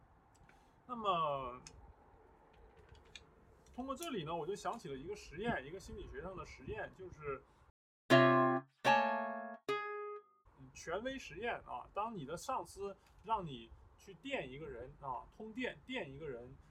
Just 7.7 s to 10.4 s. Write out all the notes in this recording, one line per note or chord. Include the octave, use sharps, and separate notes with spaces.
C3 C4 F4 C#5 E5
A3 A#3 C#5 G#5 A5
G#4